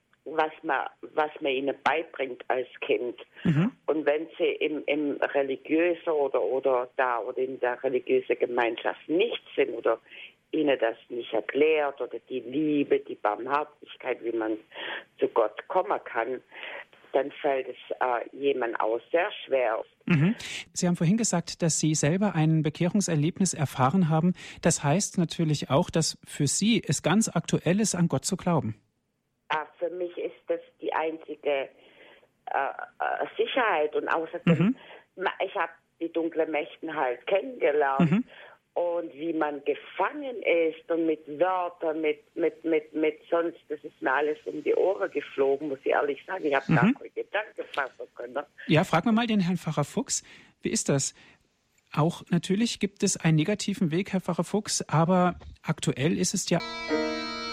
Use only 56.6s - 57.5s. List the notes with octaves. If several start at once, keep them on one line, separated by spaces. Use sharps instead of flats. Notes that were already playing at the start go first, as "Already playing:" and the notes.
Already playing: A#3 E4
A#3 D#4 A#4 D#5